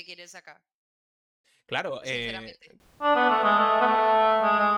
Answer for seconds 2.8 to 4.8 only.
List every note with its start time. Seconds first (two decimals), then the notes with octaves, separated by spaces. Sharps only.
3.02 D4
3.16 B3
3.30 A3
3.44 G#3
3.58 A3
3.81 B3
3.87 A3
4.43 G#3
4.59 G#3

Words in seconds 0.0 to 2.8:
quiere sacar. Claro, eh,